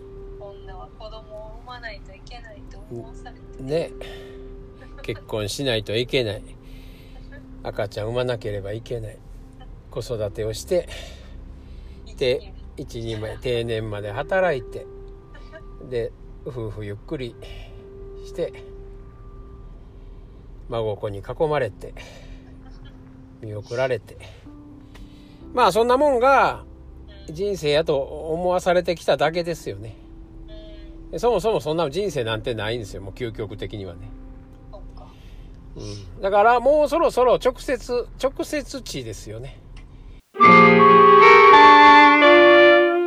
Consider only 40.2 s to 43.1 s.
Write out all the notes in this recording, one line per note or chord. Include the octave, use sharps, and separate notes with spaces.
A#2 F3 G4 G#4 D6
C#6
A4 A#4
D4 A5
F4 D5